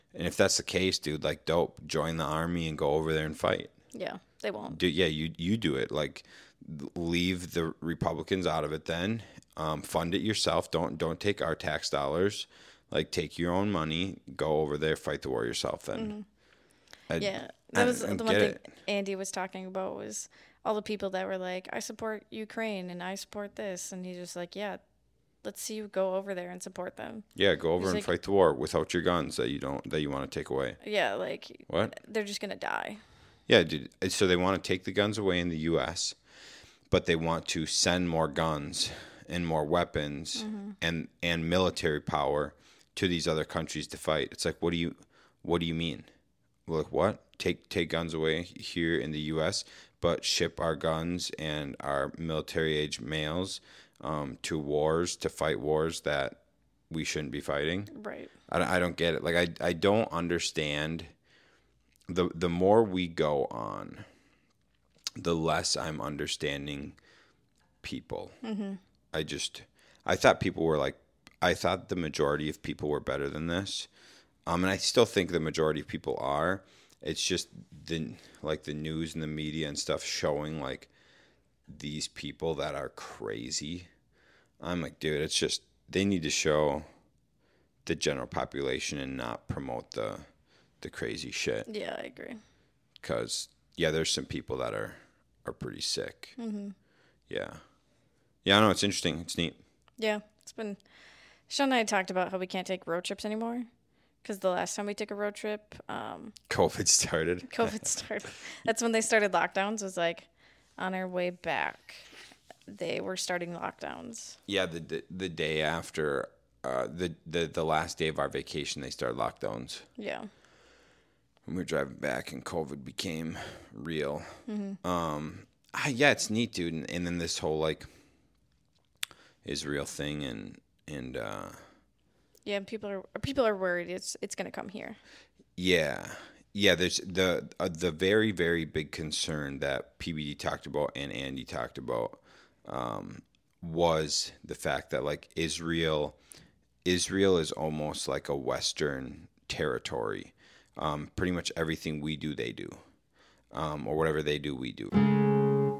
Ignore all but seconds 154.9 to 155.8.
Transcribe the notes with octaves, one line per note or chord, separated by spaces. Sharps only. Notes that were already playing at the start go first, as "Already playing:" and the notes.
C#3 G#3 A3